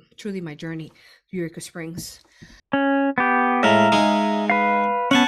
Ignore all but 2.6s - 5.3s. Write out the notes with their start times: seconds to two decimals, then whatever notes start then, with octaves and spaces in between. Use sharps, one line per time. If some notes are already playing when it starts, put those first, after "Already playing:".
2.73 C#4
3.18 B3 G4
3.63 A2 G#3 E5 F5 A#5
3.92 G#3 D#4 G#4
4.50 B4 F5
5.11 B3 C#4 F#5 G#5 A5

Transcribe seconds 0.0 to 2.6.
truly my journey, Eureka Springs.